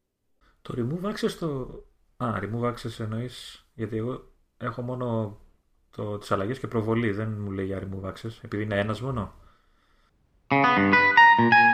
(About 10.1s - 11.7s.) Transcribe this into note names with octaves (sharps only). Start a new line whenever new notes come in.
C#3
B3
G2
B4
A#5
A#2
G#5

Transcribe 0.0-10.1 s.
Το remove access το... Α, remove access εννοείς, γιατί εγώ έχω μόνο το, τις αλλαγές και προβολή, δεν μου λέει για remove access, επειδή είναι ένας μόνο.